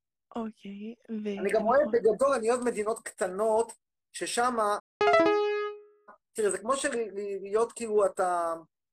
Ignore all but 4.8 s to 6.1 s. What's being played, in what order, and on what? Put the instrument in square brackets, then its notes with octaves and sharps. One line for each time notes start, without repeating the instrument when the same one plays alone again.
[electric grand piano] G#4
F5
E5
E4
G#4